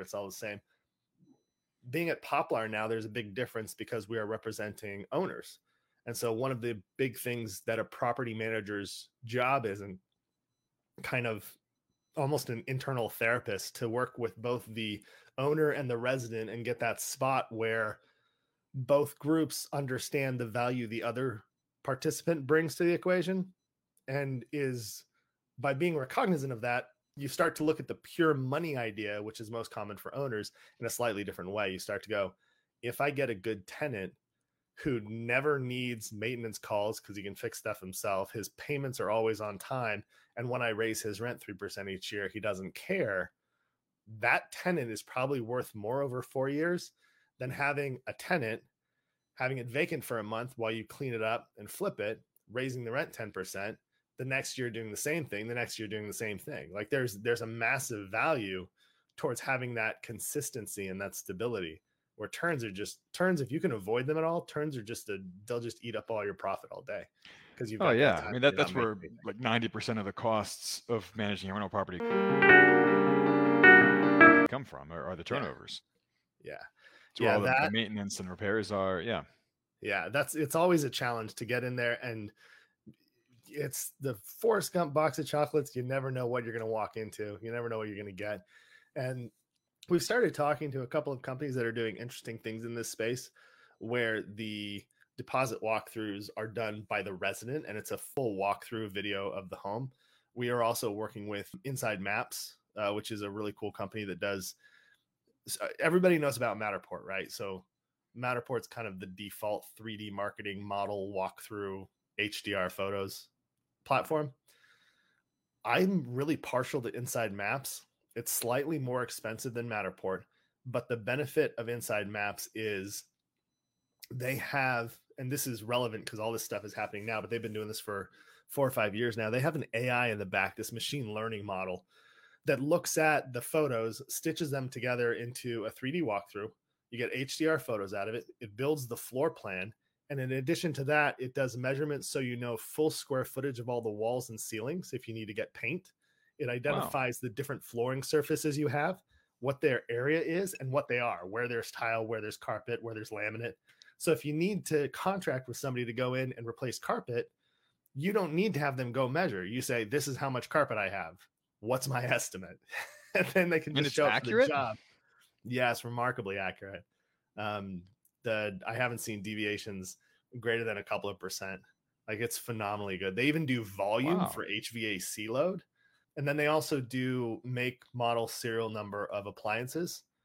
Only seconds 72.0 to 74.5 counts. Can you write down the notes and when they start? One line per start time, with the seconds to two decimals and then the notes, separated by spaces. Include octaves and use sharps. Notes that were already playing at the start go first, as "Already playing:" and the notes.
Already playing: A#3
72.10 G3
72.29 C#3
72.42 G4
72.49 D4 F#4
72.68 A#3
72.87 G3
73.07 C#3
73.26 D4
73.45 A#3
73.63 G3 F#4
73.82 C#3
74.02 D4
74.21 A#3 E4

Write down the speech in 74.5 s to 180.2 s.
come from are, are the turnovers. Yeah. Yeah, yeah that, the maintenance and repairs are yeah. Yeah that's it's always a challenge to get in there and it's the Forrest Gump box of chocolates. You never know what you're going to walk into. You never know what you're going to get. And we've started talking to a couple of companies that are doing interesting things in this space where the deposit walkthroughs are done by the resident and it's a full walkthrough video of the home. We are also working with Inside Maps, uh, which is a really cool company that does. Everybody knows about Matterport, right? So Matterport's kind of the default 3D marketing model walkthrough HDR photos platform. I'm really partial to Inside Maps. It's slightly more expensive than Matterport, but the benefit of Inside Maps is they have, and this is relevant because all this stuff is happening now, but they've been doing this for four or five years now. They have an AI in the back, this machine learning model that looks at the photos, stitches them together into a 3D walkthrough. You get HDR photos out of it. It builds the floor plan and in addition to that, it does measurements so you know full square footage of all the walls and ceilings if you need to get paint. It identifies wow. the different flooring surfaces you have, what their area is, and what they are, where there's tile, where there's carpet, where there's laminate. So if you need to contract with somebody to go in and replace carpet, you don't need to have them go measure. You say, This is how much carpet I have. What's my estimate? and then they can just show up the job. Yeah, remarkably accurate. Um, the I haven't seen deviations greater than a couple of percent. Like it's phenomenally good. They even do volume wow. for HVAC load. And then they also do make model serial number of appliances.